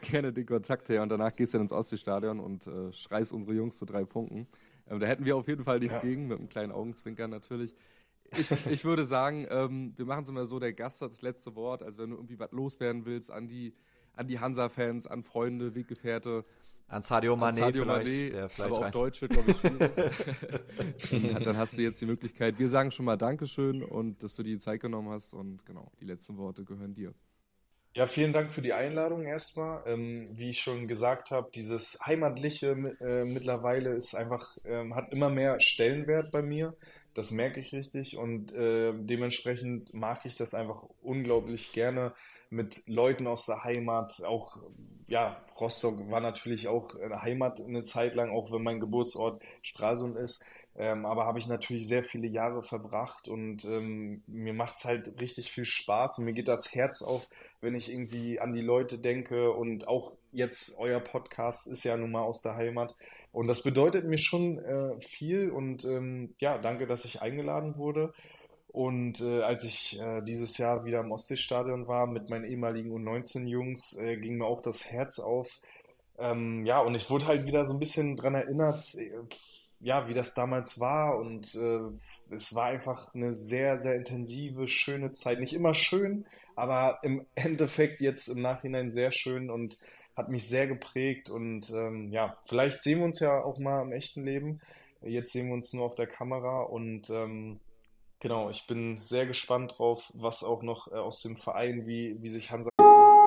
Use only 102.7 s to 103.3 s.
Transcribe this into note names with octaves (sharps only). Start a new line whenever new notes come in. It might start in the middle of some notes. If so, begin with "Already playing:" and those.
G#4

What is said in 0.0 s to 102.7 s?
gerne den Kontakt her. Und danach gehst du dann ins Ostseestadion und äh, schreist unsere Jungs zu drei Punkten. Ähm, da hätten wir auf jeden Fall nichts Ja. gegen, mit einem kleinen Augenzwinkern natürlich. Ich, ich würde sagen, ähm, wir machen es immer so, der Gast hat das letzte Wort. Also wenn du irgendwie was loswerden willst an die, an die Hansa-Fans, an Freunde, Weggefährte, An Sadio an Mané Sadio vielleicht, Mané, der vielleicht aber auf rein. Deutsch wird, glaube ich, schwierig. dann, dann hast du jetzt die Möglichkeit. Wir sagen schon mal Dankeschön und dass du dir die Zeit genommen hast. Und genau, die letzten Worte gehören dir. Ja, vielen Dank für die Einladung erstmal. Ähm, wie ich schon gesagt habe, dieses Heimatliche äh, mittlerweile ist einfach, ähm, hat immer mehr Stellenwert bei mir. Das merke ich richtig und äh, dementsprechend mag ich das einfach unglaublich gerne mit Leuten aus der Heimat auch ja, Rostock war natürlich auch eine Heimat eine Zeit lang, auch wenn mein Geburtsort Stralsund ist. Ähm, aber habe ich natürlich sehr viele Jahre verbracht und ähm, mir macht's halt richtig viel Spaß und mir geht das Herz auf, wenn ich irgendwie an die Leute denke und auch jetzt euer Podcast ist ja nun mal aus der Heimat und das bedeutet mir schon äh, viel und ähm, ja, danke, dass ich eingeladen wurde. Und äh, als ich äh, dieses Jahr wieder im Ostseestadion war mit meinen ehemaligen U19-Jungs, äh, ging mir auch das Herz auf. Ähm, ja, und ich wurde halt wieder so ein bisschen dran erinnert, äh, ja, wie das damals war. Und äh, es war einfach eine sehr, sehr intensive, schöne Zeit. Nicht immer schön, aber im Endeffekt jetzt im Nachhinein sehr schön und hat mich sehr geprägt. Und ähm, ja, vielleicht sehen wir uns ja auch mal im echten Leben. Jetzt sehen wir uns nur auf der Kamera und ähm, Genau, ich bin sehr gespannt drauf, was auch noch äh, aus dem Verein, wie, wie sich Hansa